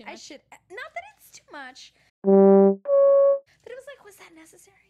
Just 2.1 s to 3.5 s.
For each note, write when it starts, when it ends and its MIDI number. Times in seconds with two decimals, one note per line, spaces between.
2.26 2.69 55
2.88 3.33 73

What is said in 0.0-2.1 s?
I should not that it's too much,